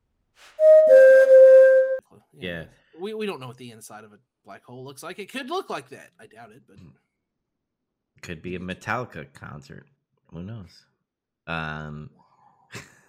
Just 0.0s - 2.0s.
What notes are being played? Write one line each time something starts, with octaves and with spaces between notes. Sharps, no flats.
D#5
C5
C5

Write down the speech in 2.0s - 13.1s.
clue. yeah. we, we don't know what the inside of a black hole looks like. It could look like that. I doubt it, but could be a Metallica concert. Who knows? Um,